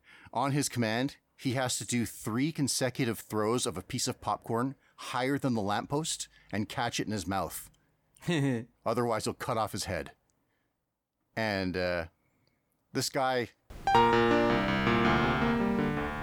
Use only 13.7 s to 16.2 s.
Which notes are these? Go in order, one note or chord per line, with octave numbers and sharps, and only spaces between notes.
G5
A#2 A#4 A#5
A#2
D4
C2
C2
A#2
D2
C3
A#3
G3
D3
D2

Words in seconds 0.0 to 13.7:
on his command he has to do three consecutive throws of a piece of popcorn higher than the lamppost and catch it in his mouth. Otherwise, he'll cut off his head. And uh, this guy